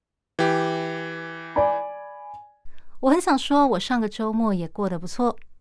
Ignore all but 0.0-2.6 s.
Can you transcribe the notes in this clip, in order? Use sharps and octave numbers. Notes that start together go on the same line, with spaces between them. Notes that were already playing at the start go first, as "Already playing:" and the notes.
E3 G4
D5 G#5 B5